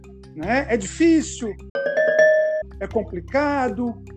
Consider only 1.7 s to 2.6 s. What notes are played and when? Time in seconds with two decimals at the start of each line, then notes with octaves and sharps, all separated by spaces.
1.75 C#5
1.86 D5
1.97 D#5
2.08 D5
2.19 D#5